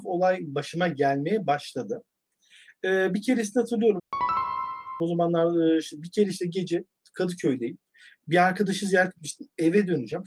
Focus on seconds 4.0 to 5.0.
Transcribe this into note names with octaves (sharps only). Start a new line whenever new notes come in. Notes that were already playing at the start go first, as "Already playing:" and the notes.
C#6
B5
E6
C6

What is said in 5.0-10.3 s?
o zamanlar e, bir kere işte gece Kadıköy'deyim. Bir arkadaşı ziyaret etmiştim. Eve döneceğim.